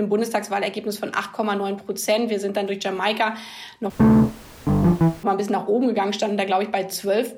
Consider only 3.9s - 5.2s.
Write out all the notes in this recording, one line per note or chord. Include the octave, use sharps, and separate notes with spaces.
D2 C3 A3
G1 G2 D3
F3
E3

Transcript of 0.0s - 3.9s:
einem Bundestagswahlergebnis von 8,9 Prozent. Wir sind dann durch Jamaika noch